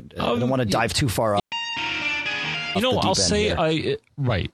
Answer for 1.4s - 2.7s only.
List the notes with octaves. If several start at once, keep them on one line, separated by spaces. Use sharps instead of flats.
A#5
D#4 F4
D4
B3 G#4
D#3 A#3
F5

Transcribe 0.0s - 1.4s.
don't Um, want to dive too far off.